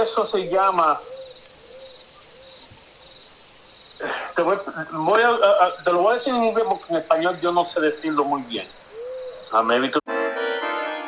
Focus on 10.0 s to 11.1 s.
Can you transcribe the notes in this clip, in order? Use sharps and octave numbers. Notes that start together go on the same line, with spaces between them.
A#3 C4 C#4 E4 C5 A5
A#4 B4 D5 G5
D4 D#4 F4 A4 G5 C6
D5 G#5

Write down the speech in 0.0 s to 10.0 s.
eso se llama... Te, voy, voy a, a- a- te lo voy a decir en inglés porque en español yo no sé decirlo muy bien. A tú